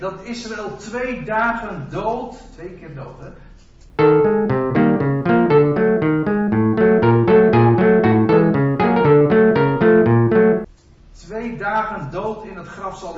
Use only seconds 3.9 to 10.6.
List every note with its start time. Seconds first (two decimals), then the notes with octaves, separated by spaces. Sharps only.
3.99 D#3 A4
4.24 G#3
4.50 C3
4.75 D#3 G3 A#3
5.00 C#3
5.25 F3 A#3
5.50 D3 A4
5.76 F#3 A3
6.02 D#3
6.26 G#3
6.52 A2
6.77 F#3 A3
7.02 A#2 A#4
7.28 F#3 A3 A4
7.53 A#2 G#4
7.78 F#3 A3
8.04 A2 F#4
8.29 E3 A4
8.33 G#3
8.54 C#3
8.80 F#3 G#4
8.84 A#3
8.96 A#4
9.05 D3 A4
9.30 F#3 A3
9.55 C#3 A#4
9.81 F3 A3
10.06 A#2
10.31 F#3 A3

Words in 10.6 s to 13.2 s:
Twee dagen dood in het graf zal